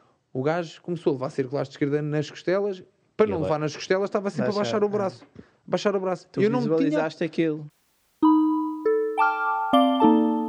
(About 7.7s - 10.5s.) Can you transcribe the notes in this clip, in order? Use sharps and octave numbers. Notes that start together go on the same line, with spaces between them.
D#4 B5
A4
G5 A5 D6 F6
C4 D5 F5 D6 G7
A#3 D#4 A4 A5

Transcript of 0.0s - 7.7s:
O gajo começou a levar circulares de esquerda nas costelas, para E não levar nas costelas, estava sempre Baixar, a baixar o é. braço. Baixar o braço. Tu eu não me tinha visualizaste aquilo.